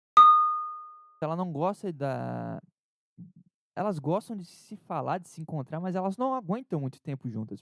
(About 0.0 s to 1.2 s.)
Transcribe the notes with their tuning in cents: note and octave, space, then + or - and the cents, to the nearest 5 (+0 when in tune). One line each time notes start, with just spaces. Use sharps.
D#6 -25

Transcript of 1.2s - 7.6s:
Ela não gosta da. Elas gostam de se falar, de se encontrar, mas elas não aguentam muito tempo juntas,